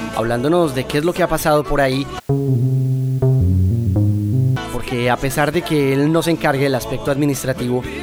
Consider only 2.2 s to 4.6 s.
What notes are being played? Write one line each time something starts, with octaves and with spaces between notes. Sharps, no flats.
C#3
C3
A#2
C3
C3
F2
F#2
A#2
F#2
G#2
C3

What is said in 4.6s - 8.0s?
porque a pesar de que él no se encargue del aspecto administrativo,